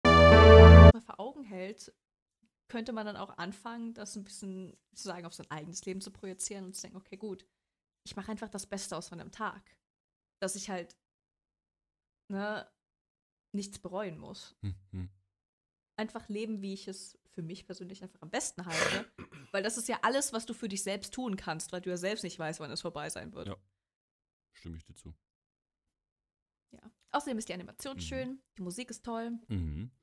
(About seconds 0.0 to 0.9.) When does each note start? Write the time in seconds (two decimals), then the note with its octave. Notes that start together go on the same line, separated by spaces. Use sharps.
0.05 E2 D5
0.32 A3
0.58 E2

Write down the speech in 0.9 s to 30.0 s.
mal vor Augen hält, könnte man dann auch anfangen, das ein bisschen sozusagen auf sein eigenes Leben zu projizieren und zu denken, okay, gut, ich mache einfach das Beste aus meinem Tag. Dass ich halt ne, nichts bereuen muss. Hm, hm. Einfach leben, wie ich es für mich persönlich einfach am besten halte. Weil das ist ja alles, was du für dich selbst tun kannst, weil du ja selbst nicht weißt, wann es vorbei sein wird. Ja. Stimme ich dir zu. Ja. Außerdem ist die Animation Mhm. schön, die Musik ist toll, Mhm.